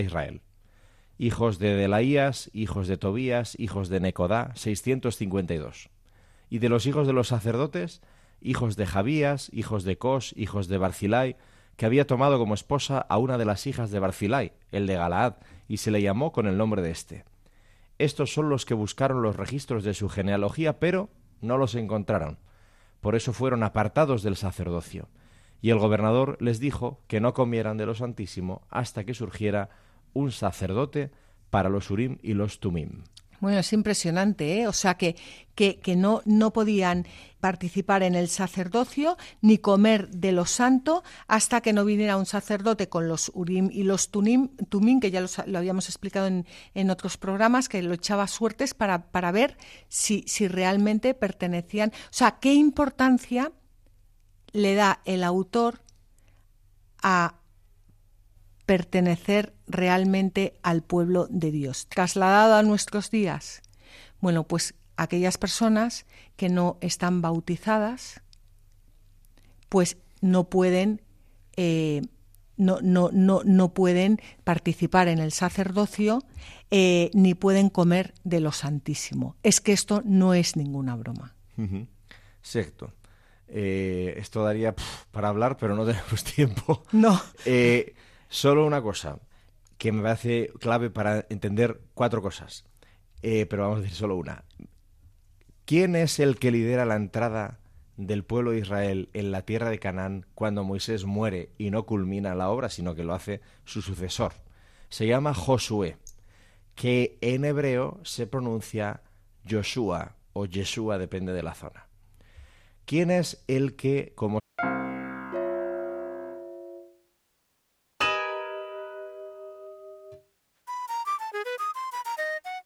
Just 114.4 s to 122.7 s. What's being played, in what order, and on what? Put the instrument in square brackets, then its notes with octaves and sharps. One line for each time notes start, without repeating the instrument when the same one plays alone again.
[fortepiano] C2 F5 [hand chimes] C#7
[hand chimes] F4 C#5 E5
[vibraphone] G4 D#5 [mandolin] A#4 B4 G#5 [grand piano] D#6 E7 F#7
[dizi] B5
A#5
D6
A5
G#4
B4
D#6
C6
B5
A#5
D#5
F#5